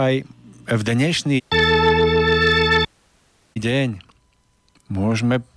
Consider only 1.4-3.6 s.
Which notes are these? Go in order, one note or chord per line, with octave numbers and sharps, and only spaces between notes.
E2 A4 A5 A6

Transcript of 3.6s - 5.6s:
deň môžeme